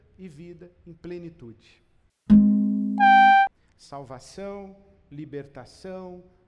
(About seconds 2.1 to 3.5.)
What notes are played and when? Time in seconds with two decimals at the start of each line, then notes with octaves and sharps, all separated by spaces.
2.30 G#3 C4
3.00 G5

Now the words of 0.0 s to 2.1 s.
e vida em plenitude.